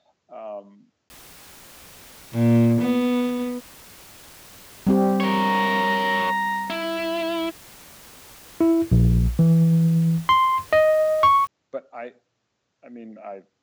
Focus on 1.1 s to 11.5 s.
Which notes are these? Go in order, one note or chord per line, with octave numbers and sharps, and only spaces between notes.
A#2
B3
G3 C4 G4
A#4 C#5 A#5
E4
E4
A#1
E3
C6
D#5
C#6